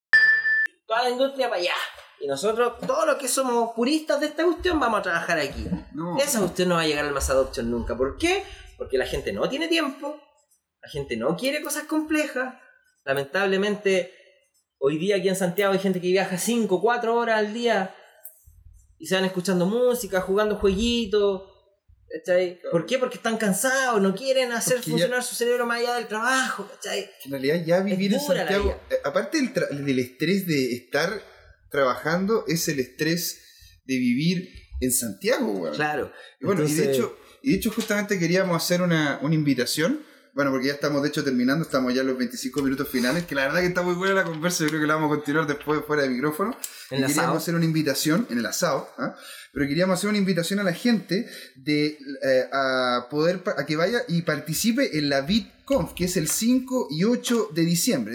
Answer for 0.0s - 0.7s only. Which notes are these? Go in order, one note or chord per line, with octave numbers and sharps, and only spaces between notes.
A6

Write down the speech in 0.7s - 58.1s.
toda la industria para allá. Y nosotros, todos los que somos puristas de esta cuestión, vamos a trabajar aquí. No. Esa cuestión no va a llegar al mass adoption nunca. ¿Por qué? Porque la gente no tiene tiempo, la gente no quiere cosas complejas. Lamentablemente, hoy día aquí en Santiago hay gente que viaja 5, 4 horas al día y se van escuchando música, jugando jueguitos. ¿cachai? ¿Por qué? Porque están cansados, no quieren hacer Porque ya- funcionar su cerebro más allá del trabajo. ¿cachai? En realidad ya vivir en Santiago, eh, aparte del, del estrés de estar trabajando, es el estrés de vivir en Santiago. Claro. Y bueno, y de hecho, y de hecho justamente queríamos hacer una, una invitación. Bueno, porque ya estamos de hecho terminando, estamos ya en los 25 minutos finales, que la verdad que está muy buena la conversa, yo creo que la vamos a continuar después fuera de micrófono. En Y queríamos asado. hacer una invitación, en el asado, ¿ah? pero queríamos hacer una invitación a la gente de eh, a poder a que vaya y participe en la BitConf, que es el 5 y 8 de diciembre.